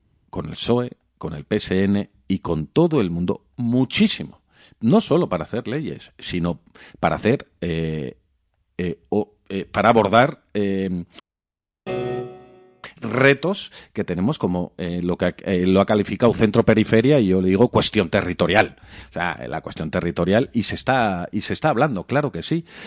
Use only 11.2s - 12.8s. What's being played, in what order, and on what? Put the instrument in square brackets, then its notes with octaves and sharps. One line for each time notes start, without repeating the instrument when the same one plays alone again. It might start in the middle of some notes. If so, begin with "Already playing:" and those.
[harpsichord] C#2 B2 F#3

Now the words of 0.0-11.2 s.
con el PSOE, con el PSN y con todo el mundo muchísimo. No solo para hacer leyes, sino para hacer eh, eh, o, eh, para abordar eh,